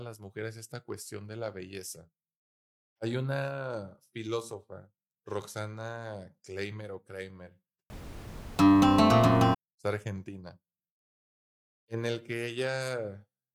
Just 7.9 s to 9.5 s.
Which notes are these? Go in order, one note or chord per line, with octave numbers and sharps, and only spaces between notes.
G2
C4
A3
A#2
F#2
C4